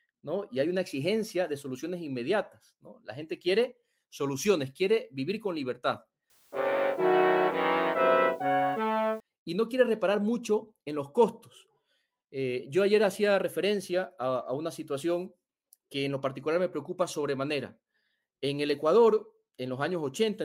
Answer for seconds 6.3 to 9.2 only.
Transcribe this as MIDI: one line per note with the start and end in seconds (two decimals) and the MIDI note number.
6.54 6.91 31
6.54 6.91 37
6.54 6.91 48
6.54 6.91 73
6.98 7.49 51
6.98 7.49 54
6.98 7.49 57
6.98 7.49 61
6.98 7.49 64
6.98 7.49 66
7.51 7.90 42
7.51 7.90 51
7.51 7.90 52
7.95 8.30 31
7.95 8.30 42
7.95 8.30 46
7.95 8.30 71
7.95 8.30 72
7.95 8.30 76
8.41 8.74 49
8.41 8.74 73
8.41 8.74 78
8.76 9.12 57